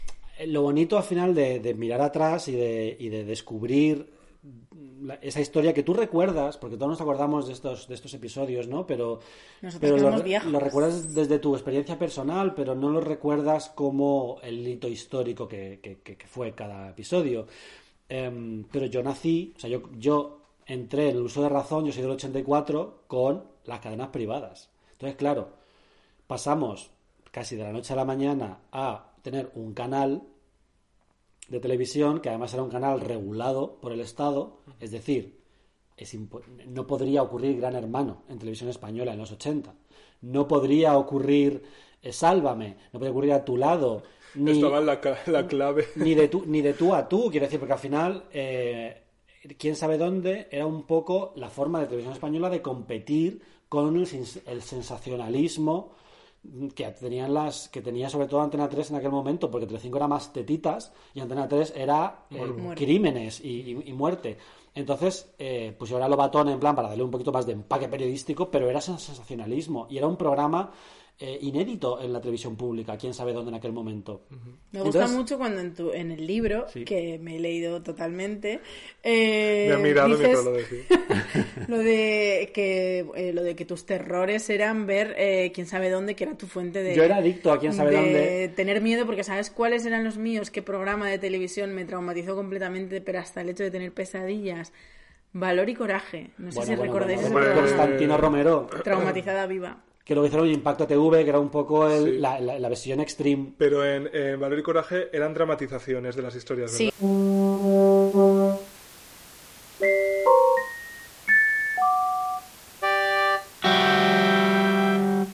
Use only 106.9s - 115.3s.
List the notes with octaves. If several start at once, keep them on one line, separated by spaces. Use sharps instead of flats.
G3
G3
G3
G4 D5 B6 C7
B4 C5 A#5 C6 C#6
A#6
G#6 A6 C#7
F#5 D6
G4 D5
G3 F#4 E5 G5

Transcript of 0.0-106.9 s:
eh, lo bonito al final de, de mirar atrás y de, y de descubrir la- esa historia que tú recuerdas, porque todos nos acordamos de estos, de estos episodios, ¿no? Pero, Nosotros pero lo, lo recuerdas desde tu experiencia personal, pero no lo recuerdas como el hito histórico que, que- que- que fue cada episodio. Em, pero yo nací, o sea, yo, yo entré en el uso de razón, yo soy del 84, con las cadenas privadas. Entonces, claro, pasamos casi de la noche a la mañana a tener un canal de televisión que además era un canal regulado por el Estado, es decir, es no podría ocurrir Gran Hermano en televisión española en los 80, no podría ocurrir eh, Sálvame, no podría ocurrir a tu lado, ni, Estaba la, clave. ni de tú ni de tú a tú quiero decir porque al final eh, quién sabe dónde era un poco la forma de televisión española de competir con el, sens- el sensacionalismo que tenían las que tenía sobre todo Antena 3 en aquel momento porque Telecinco era más tetitas y Antena 3 era eh, crímenes y, y- y muerte. Entonces eh, pues yo era Lobatón en plan para darle un poquito más de empaque periodístico pero era sensacionalismo y era un programa eh, inédito en la televisión pública quién sabe dónde en aquel momento Me gusta Entonces- mucho cuando en, tu, en el libro, Sí. que me he leído totalmente, eh, Me ha mirado dices mientras lo decía. lo de que eh, lo de que tus terrores eran ver eh, quién sabe dónde, que era tu fuente de Yo era adicto a quién sabe de dónde. tener miedo porque sabes cuáles eran los míos, qué programa de televisión me traumatizó completamente, pero hasta el hecho de tener pesadillas. Valor y coraje. No sé Bueno, si bueno, recordáis bueno, ese. Constantino Romero, Traumatizada viva. Que lo hicieron en Impacto TV, que era un poco el- Sí. la, la- la versión extreme. Pero en, en Valor y Coraje eran dramatizaciones de las historias, ¿verdad?